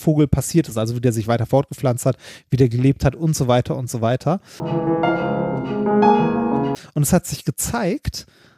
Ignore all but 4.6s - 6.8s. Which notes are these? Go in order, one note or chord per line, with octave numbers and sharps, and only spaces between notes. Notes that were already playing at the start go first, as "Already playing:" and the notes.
Already playing: C#2 E3
E3
E3
F3 F5
C#2
F3
C3
G#3
G#3
A#3 G#5
E2
A#3
C#3